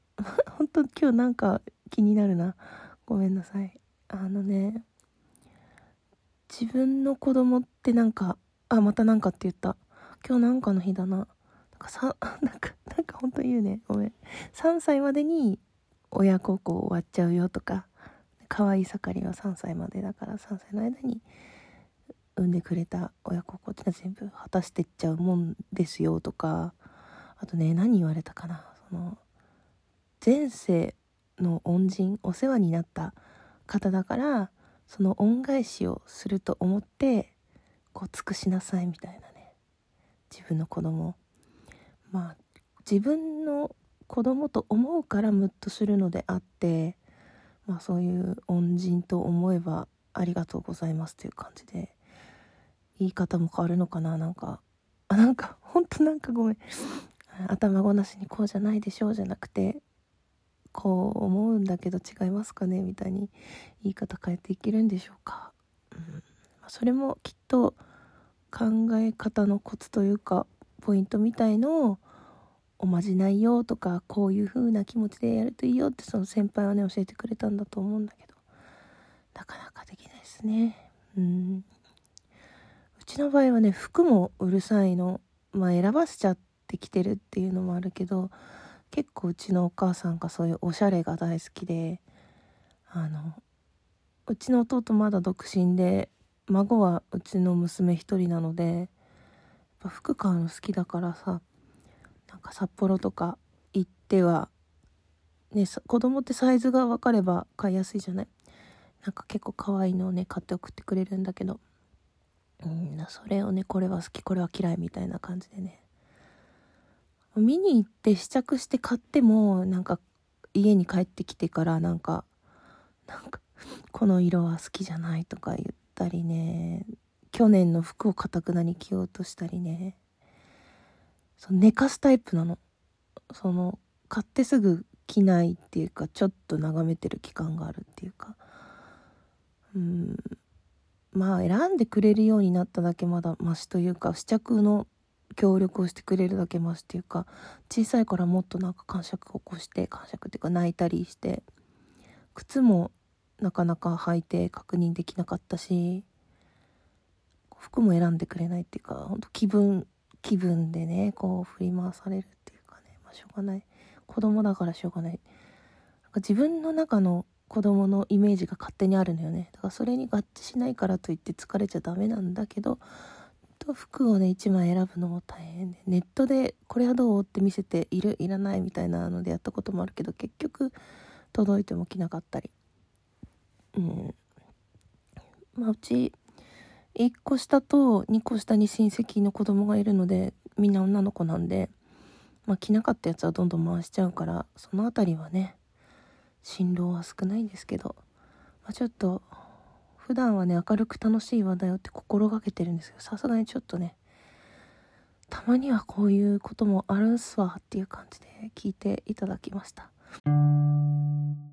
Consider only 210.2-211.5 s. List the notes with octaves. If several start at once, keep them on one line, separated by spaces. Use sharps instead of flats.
D3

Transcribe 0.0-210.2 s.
本当今日なんか気になるな。ごめんなさい。あのね自分の子供ってなんかあまたなんかって言った。今日なんかの日だな。かさ、 なんか、なんかほんと言うね。ごめん。3歳までに 親孝行終わっちゃうよとか、可愛い盛りは3歳までだから3歳の間に 産んでくれた親孝行ってのは全部果たしてっちゃうもんですよとか、あとね、何言われたかな。その、前世の恩人、お世話になった方だから、その恩返しをすると思って、こう尽くしなさいみたいなね。自分の子供まあ自分の子供と思うからムッとするのであってまあそういう恩人と思えばありがとうございますという感じで言い方も変わるのかななんかあなんかほんとなんかごめん。頭ごなしにこうじゃないでしょうじゃなくてこう思うんだけど違いますかねみたいに言い方変えていけるんでしょうか、うん、それもきっと考え方のコツというかポイントみたいのをおまじないよとかこういう風な気持ちでやるといいよってその先輩はね教えてくれたんだと思うんだけど。なかなかできないですね。うん。うちの場合はね服もうるさいのまあ選ばせちゃってきてるっていうのもあるけど結構うちのお母さんがそういうおしゃれが大好きであのうちの弟まだ独身で孫はうちの娘一人なのでぱ服買うの好きだからさなんか札幌とか行ってはね子供ってサイズが分かれば買いやすいじゃない？なんか結構可愛いのをね買って送ってくれるんだけど。うんそれをねこれは好きこれは嫌いみたいな感じでね。見に行って試着して買ってもなんか家に帰ってきてからなんか、なんか、この色は好きじゃないとか言ったりね、去年の服をかたくなに着ようとしたりね、その寝かすタイプなの。その、買ってすぐ着ないっていうか、ちょっと眺めてる期間があるっていうか、うん、まあ選んでくれるようになっただけまだマシというか、試着の協力をしてくれるだけマシっていうか、小さいからもっとなんか感触を起こして、感触っていうか泣いたりして、靴もなかなか履いて確認できなかったし、服も選んでくれないっていうか、ほんと気分、気分でね、こう振り回されるっていうかね、まあしょうがない。子供だからしょうがない。なんか自分の中の子供のイメージが勝手にあるのよね。だからそれに合致しないからといって疲れちゃダメなんだけど、と服をね、1枚選ぶのも大変で、ネットでこれはどうって見せている、いらないみたいなのでやったこともあるけど、結局 届いても着なかったり。うん。まあうち、1個下と2個下に親戚の子供がいるので、みんな女の子なんで、まあ着なかったやつはどんどん回しちゃうから、そのあたりはね、辛労は少ないんですけど、まあ、ちょっと、普段はね、明るく楽しい話題をって心がけてるんですけど、さすがにちょっとね、たまにはこういうこともあるんすわっていう感じで聞いていただきました。